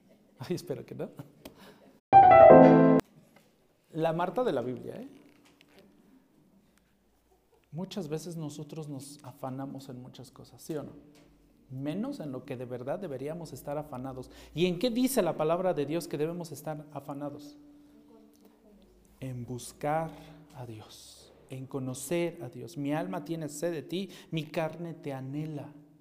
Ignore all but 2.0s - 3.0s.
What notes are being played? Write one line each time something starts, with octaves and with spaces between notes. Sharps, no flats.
G5
F#5
E5
D#5
E3 A3 C4 E4 C5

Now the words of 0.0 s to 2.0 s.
Ay, espero que no.